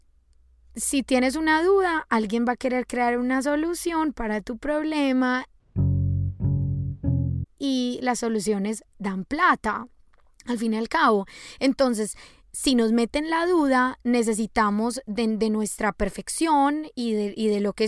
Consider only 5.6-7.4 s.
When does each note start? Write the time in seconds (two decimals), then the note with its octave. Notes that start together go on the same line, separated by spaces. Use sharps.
5.76 F#1 F#2 C#3
6.40 G#1 F#2 C#3
7.03 F1 F2 C3 C#4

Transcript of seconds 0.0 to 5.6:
si tienes una duda, alguien va a querer crear una solución para tu problema